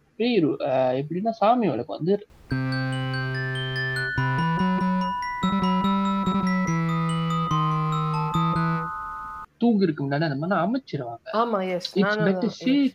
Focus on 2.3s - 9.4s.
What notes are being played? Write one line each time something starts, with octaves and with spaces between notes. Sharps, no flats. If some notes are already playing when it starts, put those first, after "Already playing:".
C3 G6
G6
F#7
G6
A6
G7
A6
F#6
C3 B5
E3 B5
F#3 B5
F#3 B5
B5
B6
F#3 E6
G3
F#3 B5
G3 E6
E6
F#3 E6
G3
F#3 B6
E3 C7
D#6
F#7
D#6
D#3 C6
C6
E6
A5
E3 D#6
E3 F#6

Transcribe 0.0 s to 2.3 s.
பிரேயர் எப்படின்னா சாமி விளக்கு வந்து